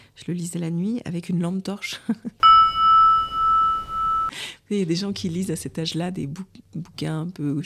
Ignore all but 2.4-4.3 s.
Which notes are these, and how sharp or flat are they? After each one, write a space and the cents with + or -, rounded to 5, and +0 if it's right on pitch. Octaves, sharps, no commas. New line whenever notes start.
E6 -5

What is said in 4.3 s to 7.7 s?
Il y a des gens qui lisent à cet âge-là des bouquins un peu, je